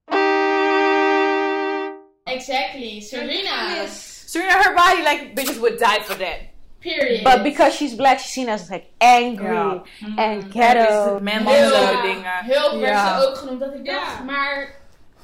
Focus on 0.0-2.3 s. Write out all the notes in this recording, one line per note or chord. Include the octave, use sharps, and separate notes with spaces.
D#4 G4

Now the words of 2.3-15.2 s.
Exactly. Serena. Serena, her body, like, bitches would die for that. Period. But because she's black, she's seen as like angry Ja. and Dus ghetto. Man, Heel- man, dingen. Hulp werd Ja. ze ook genoemd. Dat ik dacht, maar...